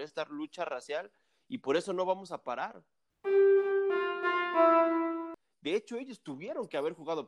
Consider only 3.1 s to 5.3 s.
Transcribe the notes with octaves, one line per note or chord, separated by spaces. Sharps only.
G4
G4
F4
F4
E4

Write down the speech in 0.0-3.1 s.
esta lucha racial y por eso no vamos a parar.